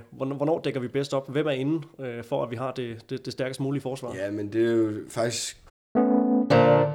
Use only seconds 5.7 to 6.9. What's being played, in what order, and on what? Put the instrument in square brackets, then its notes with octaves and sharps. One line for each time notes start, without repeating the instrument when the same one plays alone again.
[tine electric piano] A3 B3 C#4
[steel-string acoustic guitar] A#2 F3 D4 [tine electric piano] D3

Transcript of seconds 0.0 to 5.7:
hvornår, hvornår dækker vi bedst op? Hvem er inde øh, for, at vi har det, det, det stærkest mulige forsvar? Ja, men det er jo faktisk